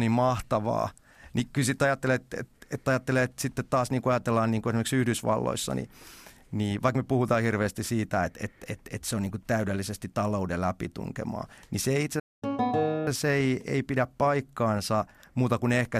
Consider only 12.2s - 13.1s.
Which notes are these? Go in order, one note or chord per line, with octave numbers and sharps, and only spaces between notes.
C#4
B3
D#3